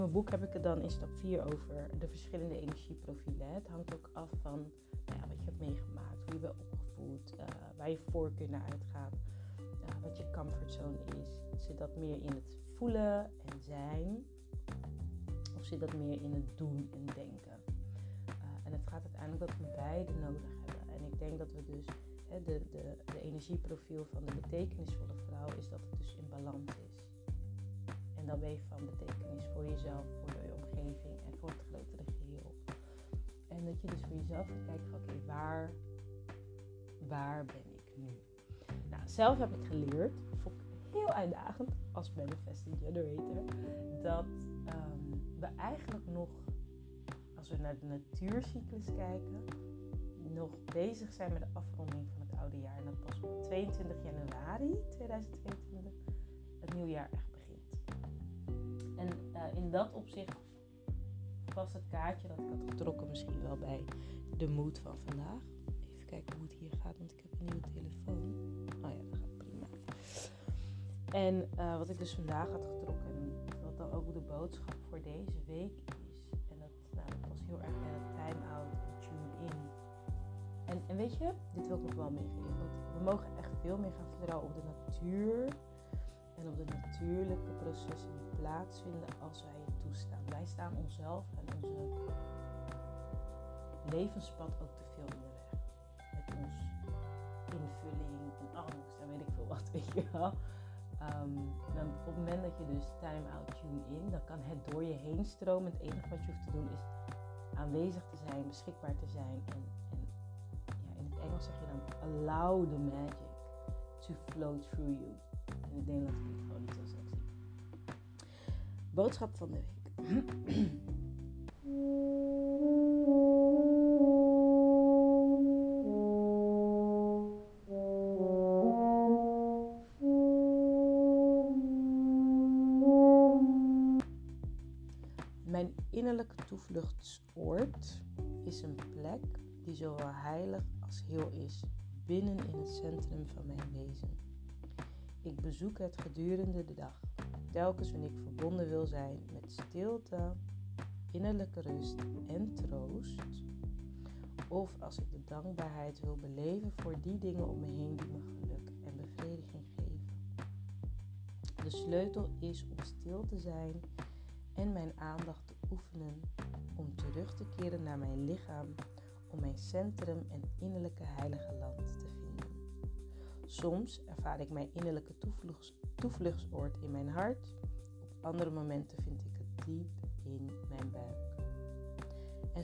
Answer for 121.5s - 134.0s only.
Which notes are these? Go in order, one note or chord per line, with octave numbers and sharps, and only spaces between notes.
C#4
D4
C#4
D4
C#4
C#4
G#3
G3
F#3
A#3
A#3
C#4
C4
C#4
C4